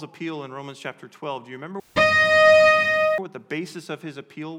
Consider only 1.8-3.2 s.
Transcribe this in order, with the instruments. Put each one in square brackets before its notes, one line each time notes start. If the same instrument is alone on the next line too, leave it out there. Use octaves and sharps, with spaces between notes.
[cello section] D#5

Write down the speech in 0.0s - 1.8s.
appeal in Romans chapter 12, do you remember